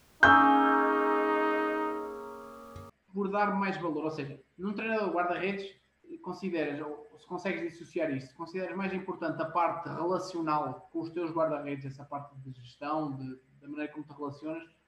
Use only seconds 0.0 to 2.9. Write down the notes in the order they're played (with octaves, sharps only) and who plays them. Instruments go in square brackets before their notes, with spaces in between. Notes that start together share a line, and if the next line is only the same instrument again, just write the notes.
[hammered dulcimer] A#3 C#4 G#4 [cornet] D#4 [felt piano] E6 G6